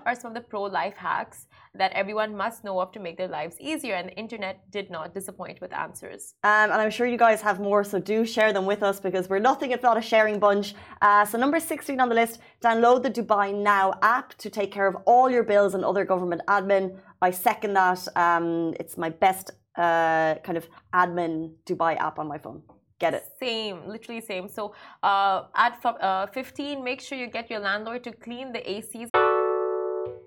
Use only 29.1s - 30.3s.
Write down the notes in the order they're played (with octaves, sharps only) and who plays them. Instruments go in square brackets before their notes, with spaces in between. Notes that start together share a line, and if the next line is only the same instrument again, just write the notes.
[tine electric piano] F#4 A4 B4 D5